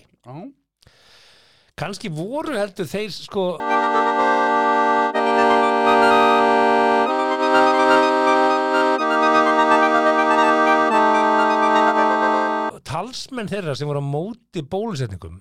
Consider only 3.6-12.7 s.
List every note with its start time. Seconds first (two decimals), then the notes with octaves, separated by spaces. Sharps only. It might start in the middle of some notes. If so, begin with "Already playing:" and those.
Already playing: A#3 D4 G4
3.70 G5
3.81 A#4
3.94 A4
4.06 A#4
4.18 C5
5.14 A#3 D4 G4 D#5
5.26 G5
5.37 A5
5.50 C6
5.62 D6
5.86 D#6
6.02 F6
6.10 D#6
7.05 C4 D#4 G4 D#6
7.18 D6
7.31 C6
7.42 D#6
7.54 F6
7.66 D#6
7.73 C6
7.79 D6
7.90 F6
8.02 D#6
8.26 D6
8.49 D#6
8.74 F6
8.98 A#3 D#4 G4 D#6
9.10 F6
9.22 D#6
9.34 D#6
9.46 C6
9.58 A#5
9.71 A5
9.82 G5
9.94 F5
10.05 D#5
10.18 G5
10.30 A5
10.37 A#5
10.42 A5
10.66 G5
10.90 A3 D#4 G4 A5
11.14 D6
11.38 F6
11.50 D#6
11.62 D6
11.75 A#5
11.86 F5
11.98 D5
12.10 C5
12.22 C5
12.33 C5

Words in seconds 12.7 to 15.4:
talsmenn þeirra sem voru á móti bólusetningum.